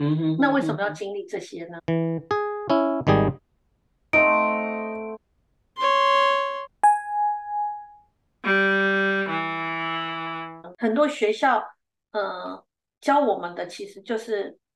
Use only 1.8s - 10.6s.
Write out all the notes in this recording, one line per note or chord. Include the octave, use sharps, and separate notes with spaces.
E3
G#4
C#4 E4
G#1 D#3 G3 G#4
A3 C4 D#4 F#5 D7
C#5 C6
G#5
G3
E3